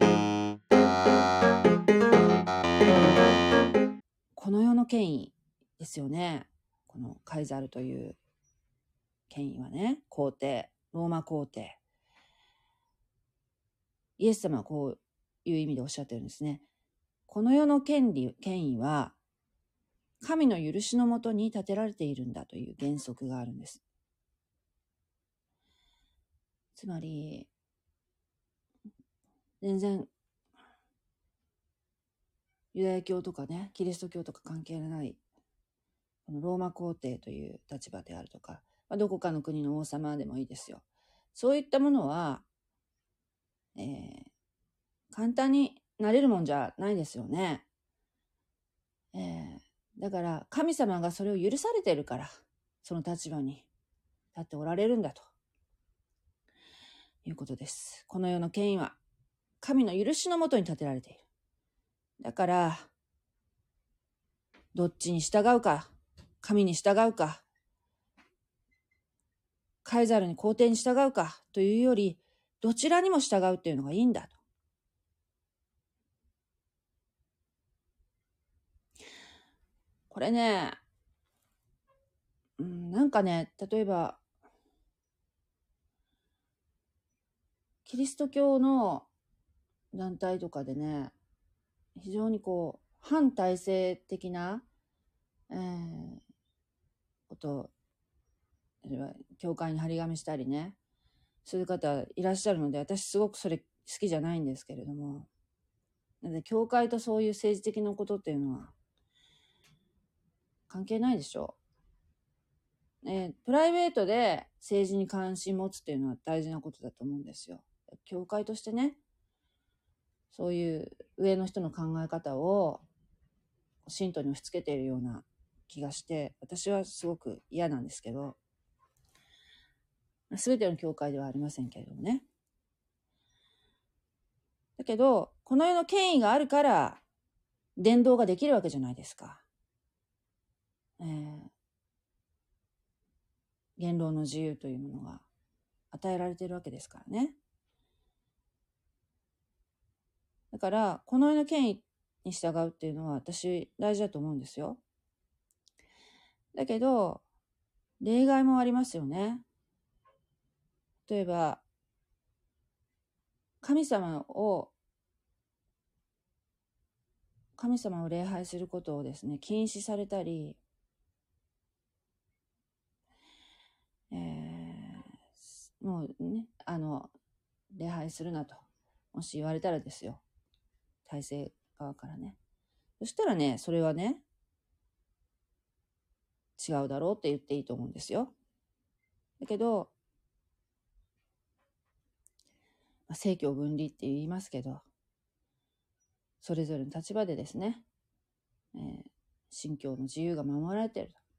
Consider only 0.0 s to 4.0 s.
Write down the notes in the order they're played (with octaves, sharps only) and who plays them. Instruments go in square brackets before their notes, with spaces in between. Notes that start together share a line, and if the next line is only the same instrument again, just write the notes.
[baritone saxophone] G#2 [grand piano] F3 G#3
[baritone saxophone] F#2 [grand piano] G#3 C4
[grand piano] G#3 C4
F#3 A#3
F3 G#3
G#3
A#3
[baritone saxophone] F#2 [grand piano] F3 G#3
[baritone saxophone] F#2
F#2
F2
[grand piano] G#3
F#3
F3
D#3 F#3
F#3 A#3
A#3 C#4
G#3 C4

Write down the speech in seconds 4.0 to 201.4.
この世の権威ですよね。このカイザルという権威はね、皇帝、ローマ皇帝。イエス様はこういう意味でおっしゃってるんですね。この世の権利、権威は、神の許しのもとに建てられているんだという原則があるんです。つまり、全然、ユダヤ教とかね、キリスト教とか関係のない、このローマ皇帝という立場であるとか、まあ、どこかの国の王様でもいいですよ。そういったものは、えー、簡単になれるもんじゃないですよね。えー、だから、神様がそれを許されてるから、その立場に立っておられるんだと。いうことです。この世の権威は、神の許しのもとに立てられている。だから、どっちに従うか、神に従うか、カイザルに皇帝に従うかというより、どちらにも従うっていうのがいいんだと。これね、うん、なんかね、例えば、キリスト教の団体とかでね、非常にこう、反体制的な、えー、こと、教会に張り紙したりね、そういう方いらっしゃるので、私すごくそれ好きじゃないんですけれども、なので、教会とそういう政治的なことっていうのは、関係ないでしょう。えー、プライベートで政治に関心持つっていうのは大事なことだと思うんですよ。教会としてね、そういう上の人の考え方を信徒に押し付けているような気がして、私はすごく嫌なんですけど、すべての教会ではありませんけれどもね。だけど、この世の権威があるから、伝道ができるわけじゃないですか。えー、言論の自由というものが与えられているわけですからね。だから、この世の権威に従うっていうのは私大事だと思うんですよ。だけど、例外もありますよね。例えば、神様を、神様を礼拝することをですね、禁止されたり、えー、もうね、あの、礼拝するなと、もし言われたらですよ。体制側からね。そしたらね、それはね、違うだろうって言っていいと思うんですよ。だけど、まあ、政教分離って言いますけど、それぞれの立場でですね、えー、信教の自由が守られている